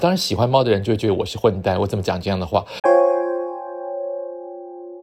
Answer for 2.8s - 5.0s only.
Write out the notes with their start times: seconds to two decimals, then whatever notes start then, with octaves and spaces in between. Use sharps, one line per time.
2.84 F4 C5 C#5 G5 G#5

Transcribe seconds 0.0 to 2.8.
当然喜欢猫的人就会觉得我是混蛋，我怎么讲这样的话？